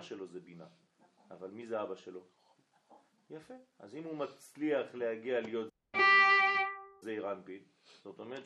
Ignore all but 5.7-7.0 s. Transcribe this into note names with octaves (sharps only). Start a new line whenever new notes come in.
G4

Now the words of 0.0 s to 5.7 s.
שלו זה בינה. נכון, אבל מי זה אבא שלו? יפה. אז אם הוא מצליח להגיע להיות